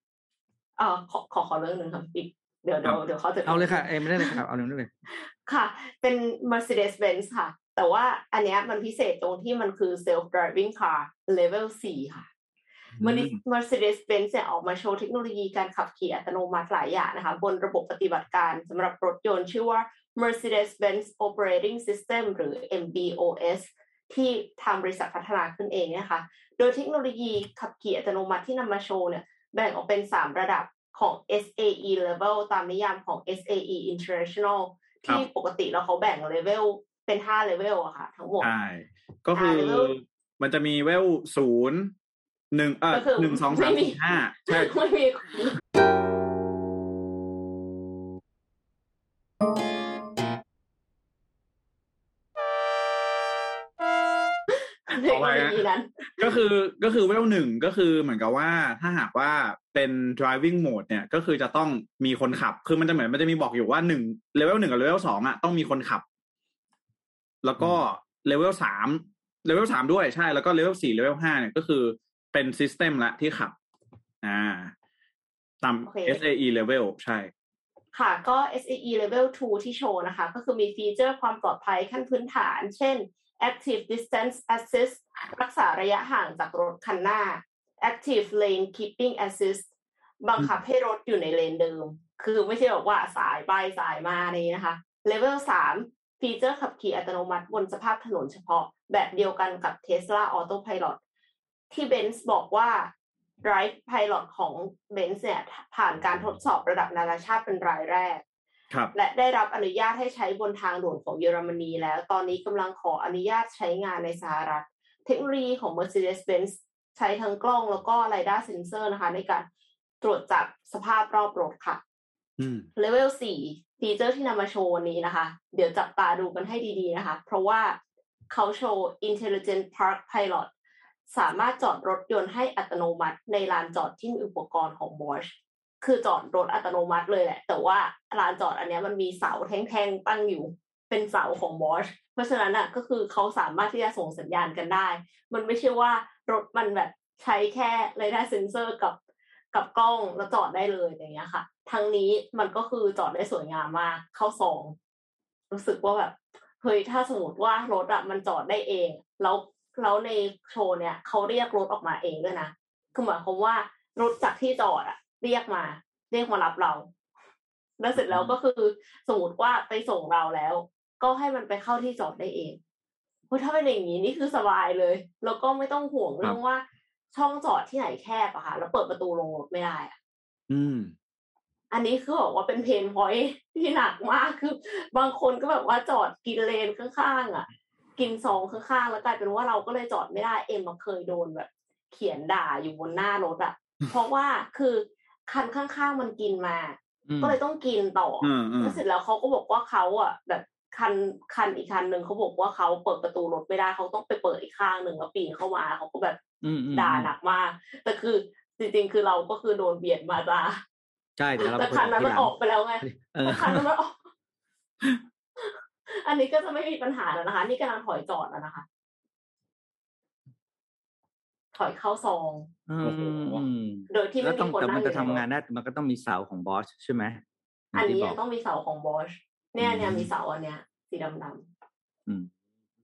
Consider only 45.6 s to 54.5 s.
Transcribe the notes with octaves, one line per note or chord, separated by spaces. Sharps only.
F#2 E4 G4 A#4 G5
G#3 A3 D#5 C6 D6
C#4 F4
A#2 F3 E4
A#4 D5 E5 G5
E4 F5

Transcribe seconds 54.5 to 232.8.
เทคโนโลยีนั้นก็คือก็คือเวลหนึ่งก็คือเหมือนกับว่าถ้าหากว่า เป็น driving mode เนี่ยก็คือจะต้อง มีคนขับ คือมันจะเหมือนมันจะมีบอกอยู่ว่าหนึ่งเลเวลหนึ่งกับเลเวลสองอะต้องมีคนขับแล้วก็เลเวลสามเลเวลสามด้วยใช่แล้วก็เลเวลสี่เลเวลห้าเนี่ยก็คือ เป็น system ละที่ขับ อ่าตาม SAE level ใช่ ค่ะก็ SAE level 2 ที่โชว์นะคะ ก็คือมี feature ความปลอดภัยขั้นพื้นฐาน เช่น active distance assist รักษาระยะห่างจากรถคันหน้า active lane keeping assist บังคับให้รถอยู่ในเลนเดิมคือไม่ใช่บอกว่าส่ายไปส่ายมานี้นะคะ level 3 feature ขับขี่อัตโนมัติบนสภาพถนนเฉพาะ แบบเดียวกันกับ Tesla Autopilot ที่เบนซ์บอกว่า Drive Pilot ของ b e n z เนี่ย ผ่านการทดสอบระดับนานาชาติเป็นรายแรกครับและได้รับอนุญาตให้ใช้บนทางด่วนของเยอรมนีแล้ว ตอนนี้กำลังขออนุญาตใช้งานในสหรัฐ เทคโนโลยีของ Mercedes-Benz ใช้ทั้งกล้องแล้วก็ LiDAR sensor นะคะ ในการ ตรวจจับสภาพรอบรถค่ะอืมเลเวลสี่ฟีเจอร์ที่นำมาโชว์วันนี้นะคะเดี๋ยวจับตาดูกันให้ดีๆนะคะ เพราะว่า เขาโชว์ Intelligent Park Pilot สามารถจอดรถยนต์ให้อัตโนมัติในลานจอดที่มีอุปกรณ์ของ Bosch คือจอดรถอัตโนมัติเลยแหละ แต่ว่าลานจอดอันนี้มันมีเสาแท่งๆตั้งอยู่ เป็นเสาของ Bosch เพราะฉะนั้นอะก็คือเขาสามารถที่จะส่งสัญญาณกันได้ มันไม่ใช่ว่ารถมันแบบใช้แค่เรดาร์เซนเซอร์กับกับกล้องแล้วจอดได้เลยอย่างเงี้ยค่ะทั้งนี้มันก็คือจอดได้สวยงามมากเข้าซองรู้สึกว่าแบบเฮ้ยถ้าสมมติว่ารถอะมันจอดได้เองแล้วแล้วในโชว์เนี่ยเขาเรียกรถออกมาเองด้วยนะคือหมายความว่ารถจากที่จอดอะเรียกมาเรียกมารับเราแล้วเสร็จแล้วก็คือสมมติว่าไปส่งเราแล้วก็ให้มันไปเข้าที่จอดได้เองเพราะถ้าเป็นอย่างนี้นี่คือสบายเลย แล้วก็ไม่ต้องห่วงเรื่องว่าช่องจอดที่ไหนแคบอะค่ะ แล้วเปิดประตูลงรถไม่ได้อะอืมอันนี้คือบอกว่าเป็นเพนพอยที่หนักมากคือบางคนก็แบบว่าจอดกินเลนข้างๆอะกินซองข้างๆแล้วกลายเป็นว่าเราก็เลยจอดไม่ได้เอ็มมาเคยโดนแบบเขียนด่าอยู่บนหน้ารถอะเพราะว่าคือคันข้างๆมันกินมาก็เลยต้องกินต่อออืมอืมแล้วเสร็จแล้วเขาก็บอกว่าเขาอะ แบบคันคันอีกคันหนึ่งเขาบอกว่าเขาเปิดประตูรถไม่ได้เขาต้องไปเปิดอีกข้างหนึ่งแล้วปีนเข้ามาเขาก็แบบอืมอืมด่าหนักมากแต่คือจริงๆ คือเราก็คือโดนเบียดมาจ้าใช่แต่เราแต่คันนั้นมันออกไปแล้วไงเออแต่คันนั้นมันออกอันนี้ก็จะไม่มีปัญหาแล้วนะคะ นี่กำลังถอยจอดแล้วนะคะถอยเข้าซองอืมอืมโดยที่แล้ไม่วต้มีองคนแต่นั่มังนอยู่จะทำในรถงานได้มันก็ต้องมีเสาของบอสใช่ไหมอันนี้ที่บยัอกงต้องมีเสาของบอชเนี่ยเนี่ยอืมมีเสาอันเนี้ย สีดำๆอืม